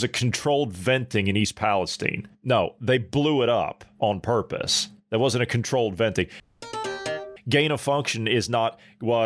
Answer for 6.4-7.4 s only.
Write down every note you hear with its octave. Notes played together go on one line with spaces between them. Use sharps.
A#4
A4
D#2 G4
D#3